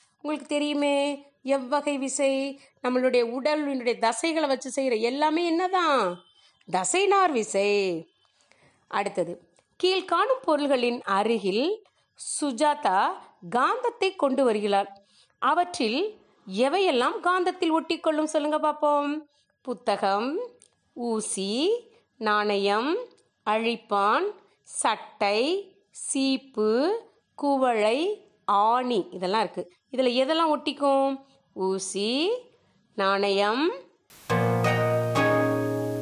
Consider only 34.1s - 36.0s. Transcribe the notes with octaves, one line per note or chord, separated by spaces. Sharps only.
A#2 F3 B3
D#5 F#5 G5 A#5
C#4 D#4 G#4 C#5 G5 G#5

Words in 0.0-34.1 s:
உங்களுக்கு தெரியுமே எவ்வகை விசை நம்மளுடைய உடலினுடைய தசைகளை வச்சு செய்கிற எல்லாமே என்னதான்? தசைனார் விசை. அடுத்தது கீழ்காணும் பொருள்களின் அருகில் சுஜாதா காந்தத்தை கொண்டு வருகிறார். அவற்றில் எவையெல்லாம் காந்தத்தில் ஒட்டிக்கொள்ளும் சொல்லுங்க பார்ப்போம். புத்தகம் ஊசி நாணயம் அழிப்பான் சட்டை சீப்பு குவளை ஆணி இதெல்லாம் இருக்கு. இதில் எதெல்லாம் ஒட்டிக்கும்? ஊசி நாணயம்